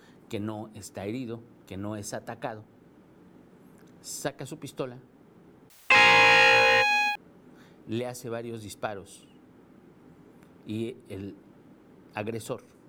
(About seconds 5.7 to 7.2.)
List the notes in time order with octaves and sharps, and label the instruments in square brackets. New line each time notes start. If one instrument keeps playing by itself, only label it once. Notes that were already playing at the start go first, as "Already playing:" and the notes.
[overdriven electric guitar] A#4 C5 [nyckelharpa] G#5